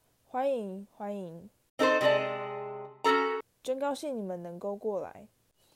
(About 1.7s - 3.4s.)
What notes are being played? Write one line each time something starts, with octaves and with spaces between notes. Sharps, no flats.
C4 D#4 A4 A#4 C5
C3 G#3 G#4 D5 A5
C#4 F#4 G#4 A4 A#5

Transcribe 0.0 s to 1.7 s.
：“欢迎，欢迎！